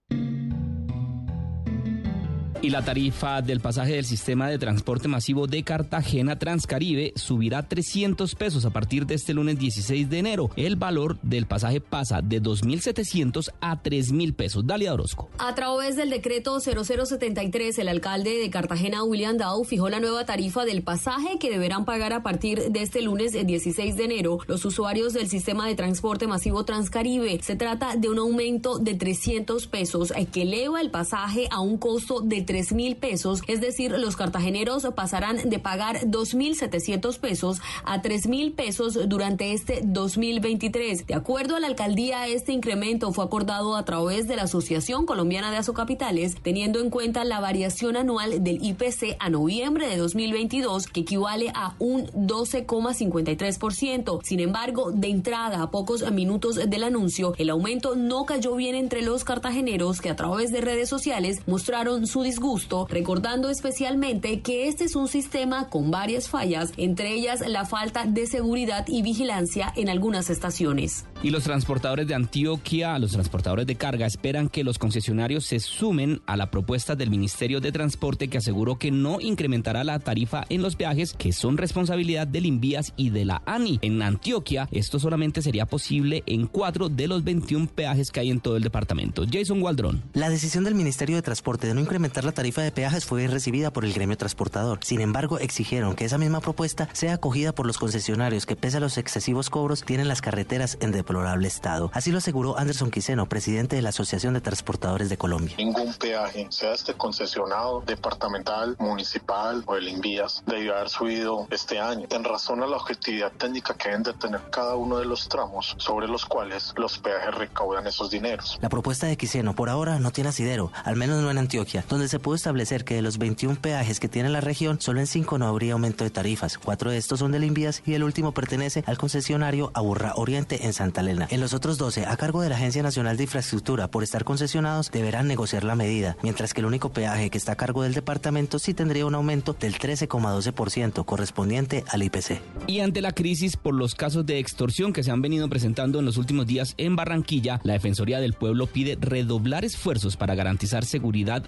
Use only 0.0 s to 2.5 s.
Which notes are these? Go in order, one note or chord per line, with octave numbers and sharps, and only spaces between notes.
C#3 A#3
E2
B2
E2
B2 A3
A3
E2 G3
D3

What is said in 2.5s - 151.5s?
Y la tarifa del pasaje del sistema de transporte masivo de Cartagena Transcaribe subirá 300 pesos a partir de este lunes 16 de enero. El valor del pasaje pasa de 2.700 a 3.000 pesos. Dalia Orozco. A través del decreto 0073, el alcalde de Cartagena, William Dow, fijó la nueva tarifa del pasaje que deberán pagar a partir de este lunes 16 de enero los usuarios del sistema de transporte masivo Transcaribe. Se trata de un aumento de 300 pesos eh, que eleva el pasaje a un costo de 3 mil pesos, es decir, los cartageneros pasarán de pagar 2.700 pesos a 3 mil pesos durante este 2023. De acuerdo a la alcaldía, este incremento fue acordado a través de la Asociación Colombiana de Azocapitales, teniendo en cuenta la variación anual del IPC a noviembre de 2022, que equivale a un 12,53%. Sin embargo, de entrada a pocos minutos del anuncio, el aumento no cayó bien entre los cartageneros que a través de redes sociales mostraron su disgusto, recordando especialmente que este es un sistema con varias fallas, entre ellas la falta de seguridad y vigilancia en algunas estaciones. Y los transportadores de Antioquia, los transportadores de carga, esperan que los concesionarios se sumen a la propuesta del Ministerio de Transporte que aseguró que no incrementará la tarifa en los peajes que son responsabilidad del Invías y de la ANI. En Antioquia, esto solamente sería posible en cuatro de los 21 peajes que hay en todo el departamento. Jason Waldron. La decisión del Ministerio de Transporte de no incrementar la tarifa de peajes fue recibida por el gremio transportador. Sin embargo, exigieron que esa misma propuesta sea acogida por los concesionarios que pese a los excesivos cobros tienen las carreteras en deplorable estado. Así lo aseguró Anderson Quiseno, presidente de la Asociación de Transportadores de Colombia. Ningún peaje, sea este concesionado, departamental, municipal o el Invías, debió haber subido este año. En razón a la objetividad técnica que deben de tener cada uno de los tramos sobre los cuales los peajes recaudan esos dineros. La propuesta de Quiseno por ahora no tiene asidero, al menos no en Antioquia, donde se pudo establecer que de los 21 peajes que tiene la región, solo en 5 no habría aumento de tarifas. Cuatro de estos son del Invías y el último pertenece al concesionario Aburra Oriente en Santa Elena. En los otros 12, a cargo de la Agencia Nacional de Infraestructura, por estar concesionados, deberán negociar la medida, mientras que el único peaje que está a cargo del departamento sí tendría un aumento del 13,12% correspondiente al IPC. Y ante la crisis por los casos de extorsión que se han venido presentando en los últimos días en Barranquilla, la Defensoría del Pueblo pide redoblar esfuerzos para garantizar seguridad